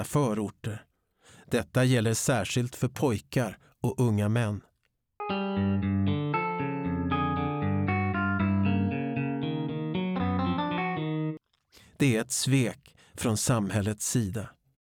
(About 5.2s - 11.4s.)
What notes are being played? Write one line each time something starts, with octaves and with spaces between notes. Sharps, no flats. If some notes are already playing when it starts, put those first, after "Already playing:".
Already playing: G#4
G3
G2
G2
D3
F3 A4
C#3
F2
D3 G#4
D3
G2
G2 F#4
G2 F4
G2 E4
C#3 A#3
C#3
C#3
D#3
D#3
F#3
C4
F#2 B3
C4
F3
D4
F3
F#4
D#3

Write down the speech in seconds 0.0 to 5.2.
förorter. Detta gäller särskilt för pojkar och unga män.